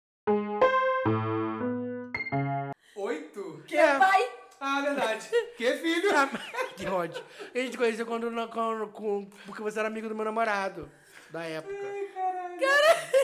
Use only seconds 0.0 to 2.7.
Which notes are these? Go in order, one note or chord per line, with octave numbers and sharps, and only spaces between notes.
G#3
C5
A2
B3
C7
C#3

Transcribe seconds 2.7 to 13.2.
Oito? Que pai? Ah, verdade. Que filho? Ah, que ódio. A gente conheceu quando, quando, com- porque você era amigo do meu namorado. Da época.